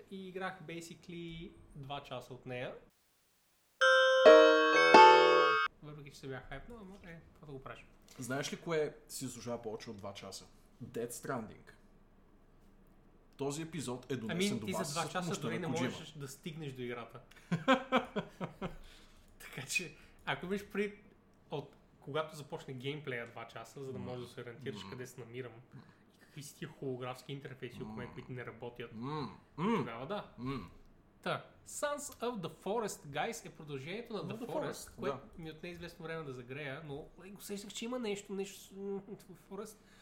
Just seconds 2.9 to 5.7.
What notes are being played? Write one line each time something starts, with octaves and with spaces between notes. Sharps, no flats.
C5 E6 F6 G6
D#4 A#4 D#5 C#6 E6 G#6
E2 C#6 G6 C#7
F#4 A4 C#6 D#6 F6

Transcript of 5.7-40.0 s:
въпреки че се бях хайпнал, ама е, какво да го правиш. Знаеш ли кое си заслужава повече от 2 часа? Dead Stranding. Този епизод е донесен Ами, до ти за вас 2 с часа дори не можеш да стигнеш до играта. така че, ако имаш при от когато започне геймплея 2 часа, за да можеш да се ориентираш къде се намирам и какви са тия холографски интерфейси, около мен, които не работят, мм, тогава да. мм. Та, Sons of the Forest, guys, е продължението на The, The Forest, Forest, което да. ми отне известно време да загрея, но like, усещах, че има нещо, нещо в Forest.